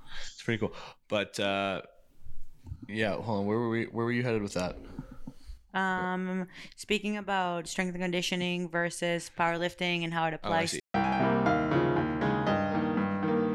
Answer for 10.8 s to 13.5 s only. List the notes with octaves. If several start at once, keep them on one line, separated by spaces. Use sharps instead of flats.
C2 G5
G#5
G5
C3 G3 A#3
D#2 F5
C#3 F3
D#2
C#3 G#3
G2 D#5
D#3 A#3
G2
D#3 A#3